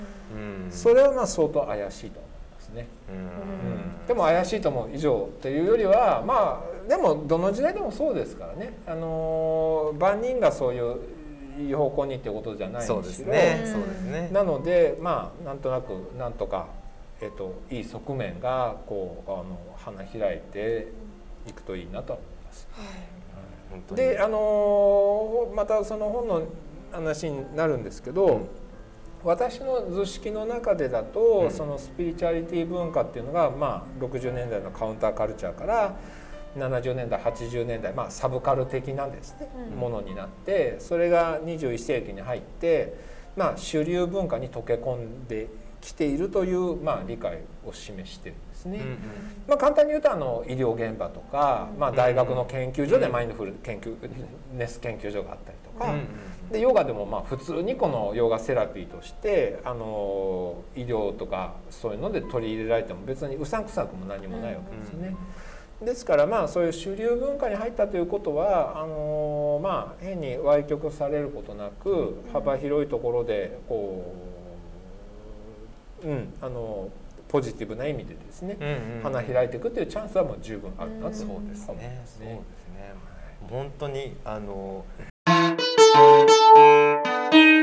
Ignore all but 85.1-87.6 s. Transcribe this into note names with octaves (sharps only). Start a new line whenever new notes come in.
E3
B4
A4
C#3
A4
D3
B3
D#4